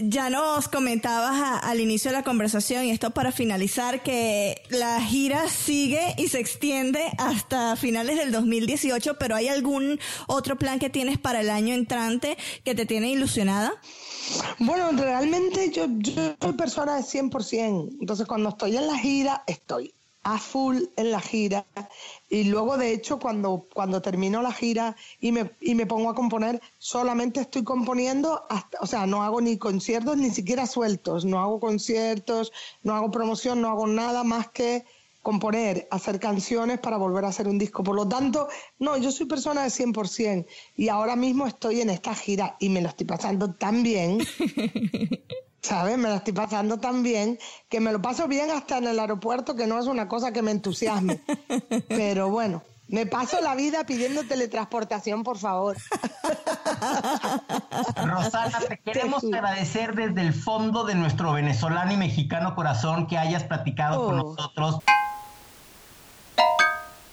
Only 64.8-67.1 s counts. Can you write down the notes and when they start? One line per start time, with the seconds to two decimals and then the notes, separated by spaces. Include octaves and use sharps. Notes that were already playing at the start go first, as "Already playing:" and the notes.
64.88 G#5 C6 G6 C7 D#7
66.38 D#5 F5 F#5 A#5 B5
66.59 D#6 G6 G#6 C#7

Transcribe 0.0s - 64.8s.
Ya nos comentabas a- al inicio de la conversación, y esto para finalizar, que la gira sigue y se extiende hasta finales del 2018, pero ¿hay algún otro plan que tienes para el año entrante que te tiene ilusionada? Bueno, realmente yo, yo soy persona de 100%. Entonces, cuando estoy en la gira, estoy a full en la gira. Y luego, de hecho, cuando, cuando termino la gira y me, y me pongo a componer, solamente estoy componiendo, hasta, o sea, no hago ni conciertos ni siquiera sueltos. No hago conciertos, no hago promoción, no hago nada más que componer, hacer canciones para volver a hacer un disco. Por lo tanto, no, yo soy persona de 100% y ahora mismo estoy en esta gira y me lo estoy pasando tan bien, ¿sabes? Me lo estoy pasando tan bien que me lo paso bien hasta en el aeropuerto, que no es una cosa que me entusiasme. Pero bueno, me paso la vida pidiendo teletransportación, por favor. Rosana, te queremos agradecer desde el fondo de nuestro venezolano y mexicano corazón que hayas platicado con nosotros.